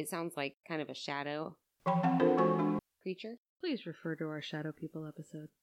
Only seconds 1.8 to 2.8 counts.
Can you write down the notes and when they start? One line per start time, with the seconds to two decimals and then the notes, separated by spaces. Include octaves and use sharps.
1.86 E3 F3 G5 B5
2.03 C4 F5 F#5
2.20 D4 F4 A4 A#4 C5
2.38 E3 G#3 F#4 C5 G#5 C#6
2.59 G#3 D4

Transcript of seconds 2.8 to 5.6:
creature. Please refer to our Shadow People episode.